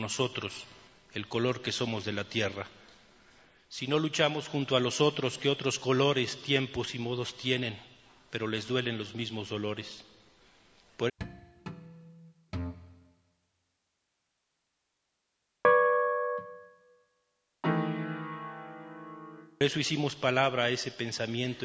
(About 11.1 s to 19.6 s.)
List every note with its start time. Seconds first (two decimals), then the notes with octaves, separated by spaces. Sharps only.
11.21 F4
11.66 E3
12.53 F2
15.65 B4 D5 C#6 D6 G#6
17.64 D#3 E3 A3 D#4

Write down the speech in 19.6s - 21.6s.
eso hicimos palabra a ese pensamiento